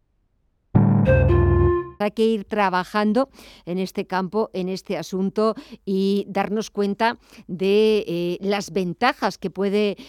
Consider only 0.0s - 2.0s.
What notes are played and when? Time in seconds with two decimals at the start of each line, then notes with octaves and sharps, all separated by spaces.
0.75 A2 D3 G3
1.06 C#2 F#2 C3 C5
1.28 F4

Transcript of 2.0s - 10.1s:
Hay que ir trabajando en este campo, en este asunto y darnos cuenta de eh, las ventajas que puede